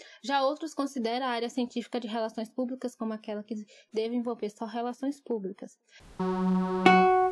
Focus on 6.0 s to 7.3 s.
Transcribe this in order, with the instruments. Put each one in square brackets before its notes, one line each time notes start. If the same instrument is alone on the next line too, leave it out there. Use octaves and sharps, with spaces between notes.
[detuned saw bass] F#3
[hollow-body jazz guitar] F#4